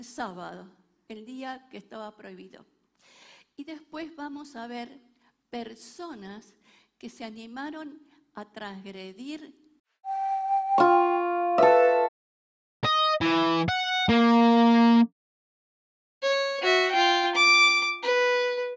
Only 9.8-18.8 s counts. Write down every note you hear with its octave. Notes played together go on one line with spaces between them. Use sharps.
G5
F4 C#6
A4 B4 E5
D#5
E3
F#5
A#3
C#5
F#4 E5
F4 G5
D6
B4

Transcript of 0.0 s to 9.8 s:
sábado, el día que estaba prohibido. Y después vamos a ver personas que se animaron a transgredir